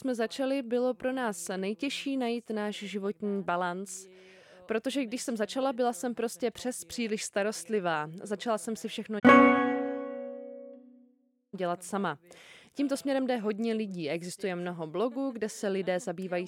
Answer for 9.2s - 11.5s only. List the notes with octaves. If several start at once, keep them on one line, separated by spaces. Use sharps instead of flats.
B3 C#4 C#5